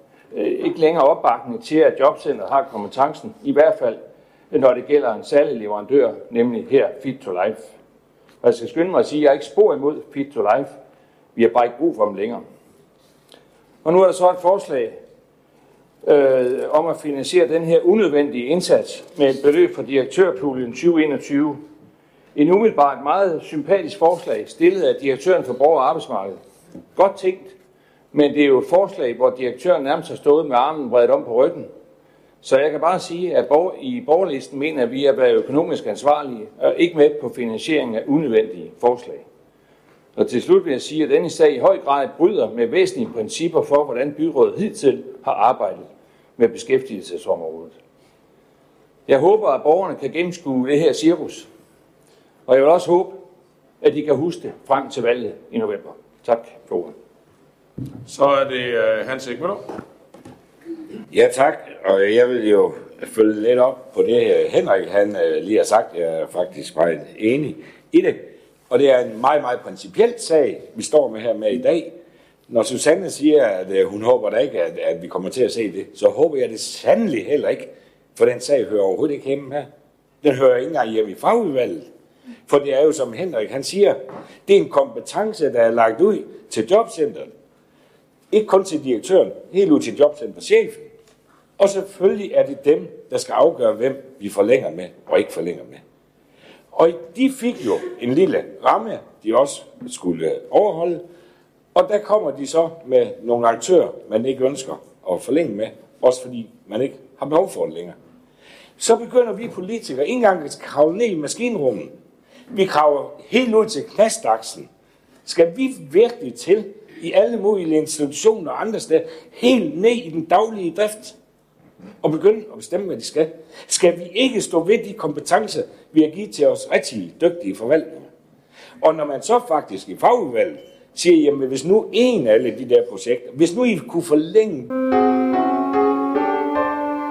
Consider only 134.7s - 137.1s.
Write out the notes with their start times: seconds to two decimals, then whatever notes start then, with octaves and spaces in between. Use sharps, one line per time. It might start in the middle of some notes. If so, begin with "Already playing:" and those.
Already playing: C4
134.92 F#4 G#4
135.32 C#4 E4 F#4
135.73 F#4 G#4
136.15 D4 G4 A4
136.55 C5 D5